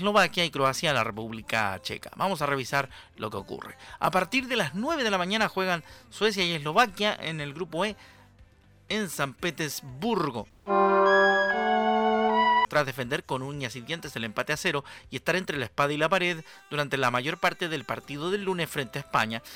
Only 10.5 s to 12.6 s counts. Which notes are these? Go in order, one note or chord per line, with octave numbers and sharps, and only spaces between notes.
G3 F4
G#6
A3 F#5
B5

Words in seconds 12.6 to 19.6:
tras defender con uñas y dientes el empate a cero y estar entre la espada y la pared durante la mayor parte del partido del lunes frente a España,